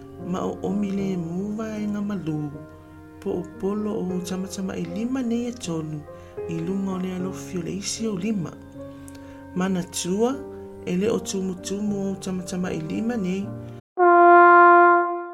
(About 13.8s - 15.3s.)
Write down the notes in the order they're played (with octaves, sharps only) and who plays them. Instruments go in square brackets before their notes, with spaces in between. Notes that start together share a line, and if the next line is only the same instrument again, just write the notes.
[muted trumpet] F4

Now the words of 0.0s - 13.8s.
ma o omi le muwa e ngā malu, po o polo o tamatama i lima nei e tolu, i lunga o le alofio le isi o lima. Mana tua, e le o tumu tumu o tamatama i lima nei,